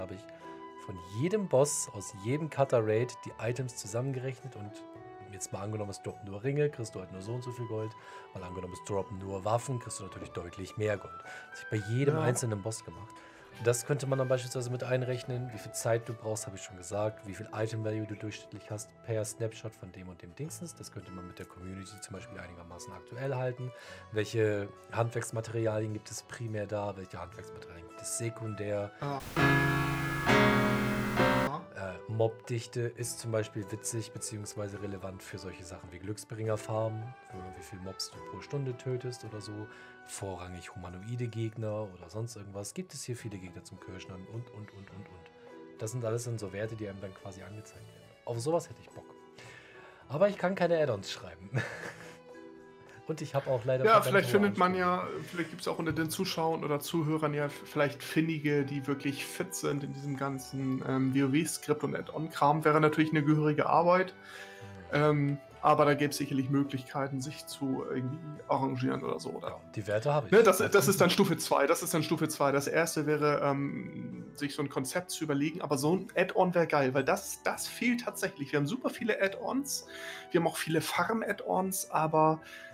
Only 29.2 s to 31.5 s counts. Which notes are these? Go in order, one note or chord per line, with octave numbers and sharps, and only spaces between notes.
D2 C#3 E3
C2 B2 G#3 C#4
C2 B2 G3 C4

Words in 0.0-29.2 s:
Da habe ich von jedem Boss aus jedem Cutter-Raid die Items zusammengerechnet und jetzt mal angenommen, es droppen nur Ringe, kriegst du halt nur so und so viel Gold. Mal angenommen, es droppen nur Waffen, kriegst du natürlich deutlich mehr Gold. Das habe ich bei jedem ja. einzelnen Boss gemacht. Das könnte man dann beispielsweise mit einrechnen. Wie viel Zeit du brauchst, habe ich schon gesagt. Wie viel Item Value du durchschnittlich hast per Snapshot von dem und dem Dingsens. Das könnte man mit der Community zum Beispiel einigermaßen aktuell halten. Welche Handwerksmaterialien gibt es primär da? Welche Handwerksmaterialien gibt es sekundär?